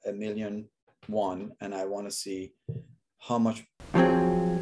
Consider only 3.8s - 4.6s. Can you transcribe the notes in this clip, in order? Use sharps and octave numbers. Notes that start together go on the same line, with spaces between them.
F3 F#3 C4 G#4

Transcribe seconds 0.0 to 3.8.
a million one, and I want to see how much